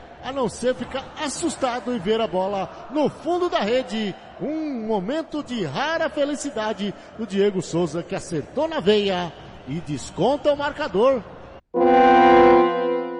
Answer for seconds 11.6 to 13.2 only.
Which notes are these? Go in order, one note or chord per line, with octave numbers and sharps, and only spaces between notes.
F3 B3 C4 F4 B4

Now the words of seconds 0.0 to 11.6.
a não ser ficar assustado e ver a bola no fundo da rede. Um momento de rara felicidade do Diego Souza que acertou na veia e desconta o marcador.